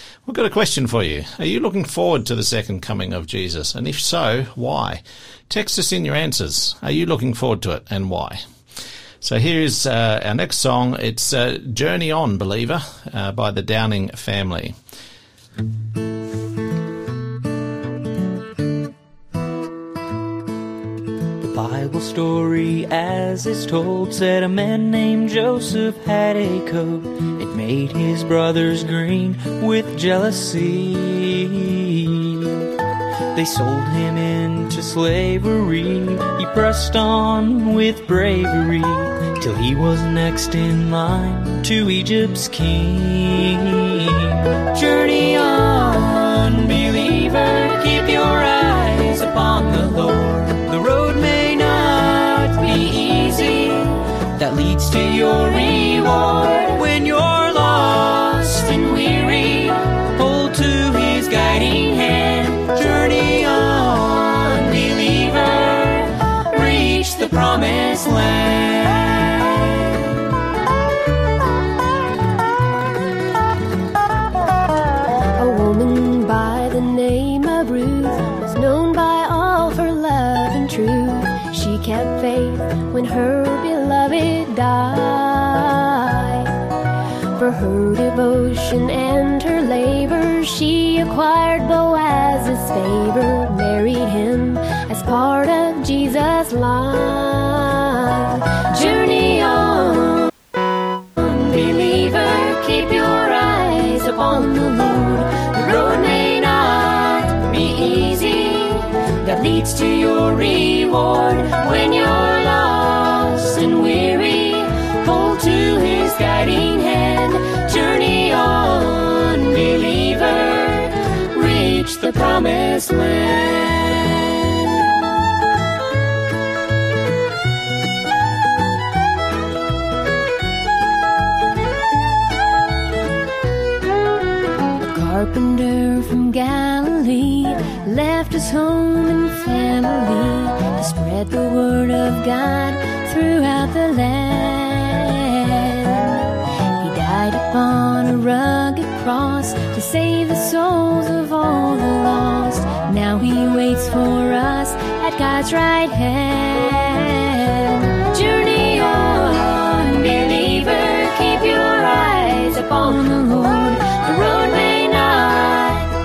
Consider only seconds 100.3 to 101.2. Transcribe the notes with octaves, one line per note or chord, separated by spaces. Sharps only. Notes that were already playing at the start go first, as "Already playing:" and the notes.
F#3 B4 B5